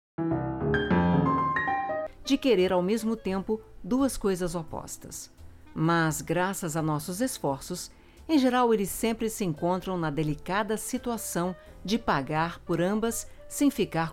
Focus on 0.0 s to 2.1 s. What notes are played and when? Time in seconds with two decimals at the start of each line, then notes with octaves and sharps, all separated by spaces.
0.18 E3
0.31 C2
0.61 D1
0.74 G6
0.91 F2
1.13 D#1
1.26 C6
1.38 C6
1.56 A#6
1.67 G5
1.89 D#5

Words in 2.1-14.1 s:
de querer ao mesmo tempo duas coisas opostas. Mas, graças a nossos esforços, Em geral, eles sempre se encontram na delicada situação de pagar por ambas sem ficar